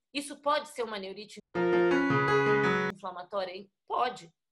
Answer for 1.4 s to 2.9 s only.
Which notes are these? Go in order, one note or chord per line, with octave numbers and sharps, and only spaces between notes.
F3 A#4
F3
C#4 B4
C#3
G#4
G#3
F#3